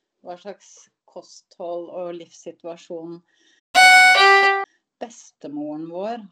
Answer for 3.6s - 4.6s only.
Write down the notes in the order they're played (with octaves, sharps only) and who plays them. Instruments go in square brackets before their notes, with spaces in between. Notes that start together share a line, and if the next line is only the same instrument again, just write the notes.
[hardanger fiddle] F#5
G4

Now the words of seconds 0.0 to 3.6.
hva slags kosthold og livssituasjon